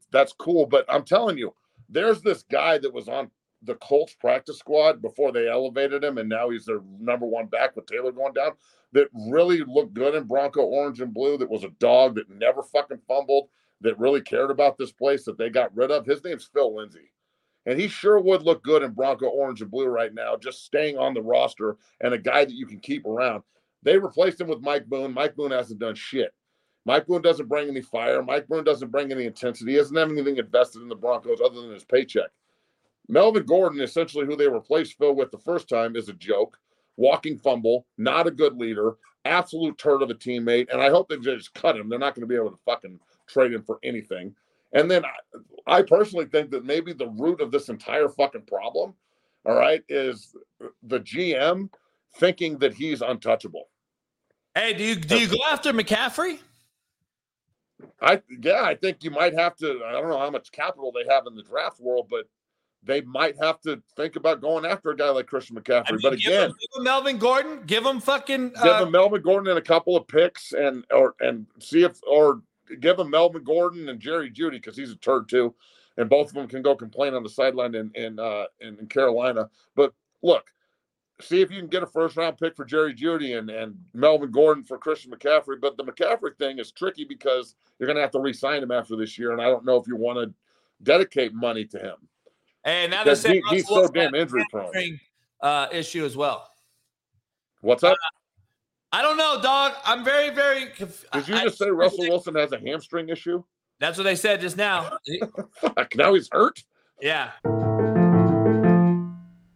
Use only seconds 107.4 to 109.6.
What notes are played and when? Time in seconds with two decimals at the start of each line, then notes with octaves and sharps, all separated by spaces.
107.45 A2 A#4
107.62 A2
107.79 A3
107.95 F3
108.13 A2
108.29 A2
108.46 A3
108.63 F3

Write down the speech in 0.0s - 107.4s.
that's cool. But I'm telling you, there's this guy that was on the Colts practice squad before they elevated him, and now he's their number one back with Taylor going down. That really looked good in Bronco orange and blue. That was a dog that never fucking fumbled. That really cared about this place that they got rid of. His name's Phil Lindsay. And he sure would look good in Bronco orange and blue right now, just staying on the roster and a guy that you can keep around. They replaced him with Mike Boone. Mike Boone hasn't done shit. Mike Boone doesn't bring any fire. Mike Boone doesn't bring any intensity. He doesn't have anything invested in the Broncos other than his paycheck. Melvin Gordon, essentially who they replaced Phil with the first time, is a joke, walking fumble, not a good leader, absolute turd of a teammate. And I hope they just cut him. They're not going to be able to fucking trade him for anything. And then I, I personally think that maybe the root of this entire fucking problem, all right, is the GM thinking that he's untouchable. Hey, do you do you go after McCaffrey? I yeah, I think you might have to. I don't know how much capital they have in the draft world, but they might have to think about going after a guy like Christian McCaffrey. I mean, but give again, him, give him Melvin Gordon, give him fucking. give Uh, him Melvin Gordon and a couple of picks, and or and see if or give him Melvin Gordon and Jerry Jeudy because he's a turd too, and both of them can go complain on the sideline in in uh, in, in Carolina. But look, see if you can get a first round pick for Jerry Jeudy and and Melvin Gordon for Christian McCaffrey. But the McCaffrey thing is tricky because you're going to have to re-sign him after this year, and I don't know if you want to dedicate money to him and now they're saying he, he's Russell so Wilson damn injury prone. uh, issue as well. What's up? I don't know, dog. I'm very, very. Conf- Did you I- just say Russell Wilson has a hamstring issue? That's what they said just now. Fuck, now he's hurt. Yeah.